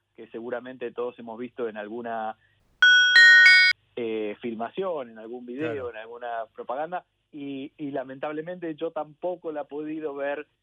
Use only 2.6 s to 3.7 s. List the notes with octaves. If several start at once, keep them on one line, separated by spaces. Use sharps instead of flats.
F#6
A#6
C#7